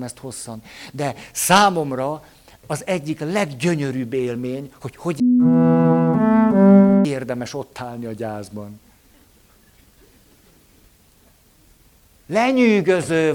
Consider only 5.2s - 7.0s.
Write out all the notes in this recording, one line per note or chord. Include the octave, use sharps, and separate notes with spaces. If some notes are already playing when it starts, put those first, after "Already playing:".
Already playing: B3
E3
A3
G3